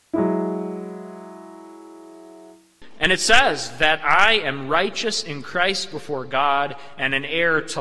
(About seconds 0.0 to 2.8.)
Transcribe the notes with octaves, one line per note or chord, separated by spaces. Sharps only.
F#3 G#3 E4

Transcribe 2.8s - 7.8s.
And it says that I am righteous in Christ before God and an heir to